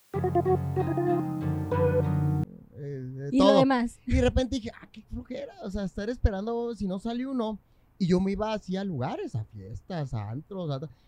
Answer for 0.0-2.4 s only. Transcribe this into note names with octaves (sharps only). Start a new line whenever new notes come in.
F#2 C#3 F3 G#3 G4
F#4
F4
F#2 C#3 F3 G#3 F#4
F3 G#3 C4 D#4 F#4
E4
F4
F3 G#3 C4 D#4
F#2 D3 F3
F#2 D3 F3 B4
F#3 B3 D#4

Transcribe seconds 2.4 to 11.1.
eh, y todo. lo demás. Y de repente dije, ah, qué flojera, o sea, estar esperando si no sale uno. Y yo me iba así a lugares, a fiestas, a antros,